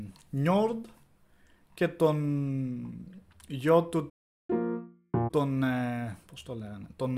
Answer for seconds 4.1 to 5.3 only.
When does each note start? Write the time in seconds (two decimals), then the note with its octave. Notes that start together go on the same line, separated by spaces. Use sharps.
4.49 F3 A#3 F4
5.14 A#2